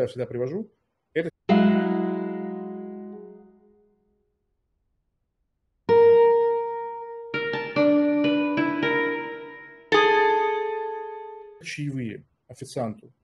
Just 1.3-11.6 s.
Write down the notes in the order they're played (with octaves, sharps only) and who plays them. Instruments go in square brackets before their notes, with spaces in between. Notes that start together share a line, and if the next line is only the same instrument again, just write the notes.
[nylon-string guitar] F#3 G#3 E4 F5 F#5
[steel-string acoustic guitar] A#4
[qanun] A#4
A5
D4
B4
E4
A#4
[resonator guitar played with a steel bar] G#4 A4